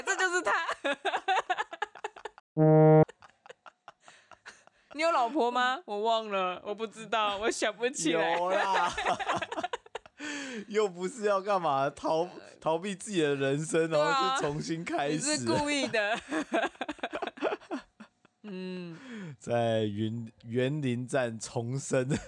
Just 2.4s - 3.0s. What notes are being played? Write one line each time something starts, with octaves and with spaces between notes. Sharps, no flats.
D#3